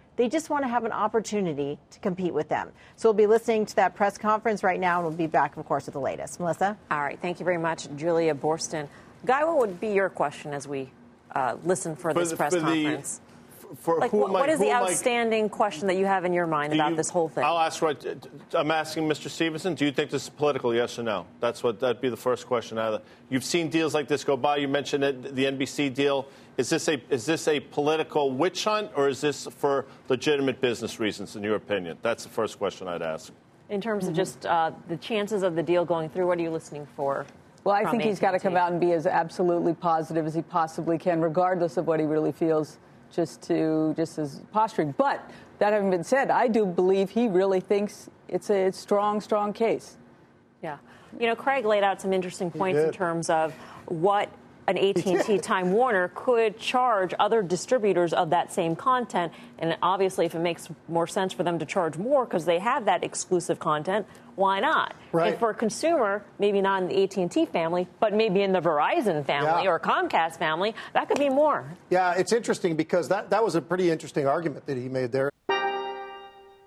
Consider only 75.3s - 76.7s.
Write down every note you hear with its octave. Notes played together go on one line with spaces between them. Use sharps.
G4 G5 A#5